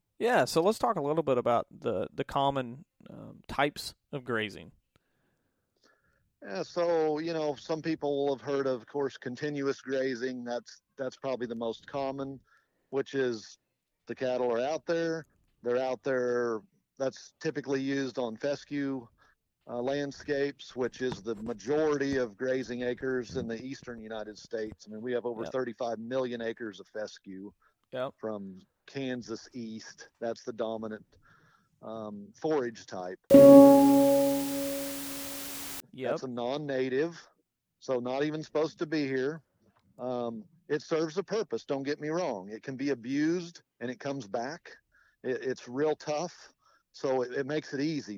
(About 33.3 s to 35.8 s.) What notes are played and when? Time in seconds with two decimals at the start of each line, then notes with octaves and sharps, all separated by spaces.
33.31 C#4 C#5